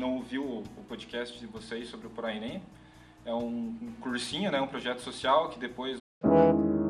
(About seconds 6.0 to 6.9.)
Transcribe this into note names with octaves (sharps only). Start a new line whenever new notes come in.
E2 D#3 E3 G#3 C#4 E4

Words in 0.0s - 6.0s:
não ouviu o, o podcast de vocês sobre o ProEnem, é um, um cursinho, né, um projeto social que depois